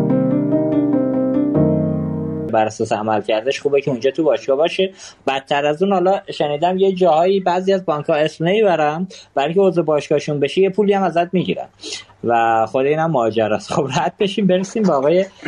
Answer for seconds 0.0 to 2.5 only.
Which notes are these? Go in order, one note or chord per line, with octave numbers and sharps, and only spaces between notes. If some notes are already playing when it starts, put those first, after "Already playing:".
Already playing: C3 D#3 G3 A#3
C4
D4
D#4
D4
C4
C4
D4
F#2 D#3 A3 C4 D#4